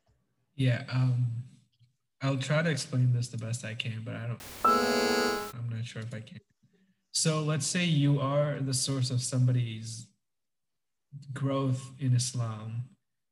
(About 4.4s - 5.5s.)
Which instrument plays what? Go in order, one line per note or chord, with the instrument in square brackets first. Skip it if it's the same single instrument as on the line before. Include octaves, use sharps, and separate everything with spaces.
[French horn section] A2 A#3 B3 [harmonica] G#3 [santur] E6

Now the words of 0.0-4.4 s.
Yeah, um, I'll try to explain this the best I can, but I don't.